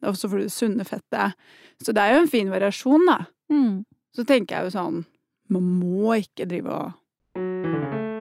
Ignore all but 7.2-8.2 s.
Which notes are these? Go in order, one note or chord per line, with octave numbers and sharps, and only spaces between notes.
F#3
E3
D3
C#3
A3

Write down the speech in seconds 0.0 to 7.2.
Og så får du det sunne fettet. Så det er jo en fin variasjon, da. Mm. Så tenker jeg jo sånn Man må ikke drive og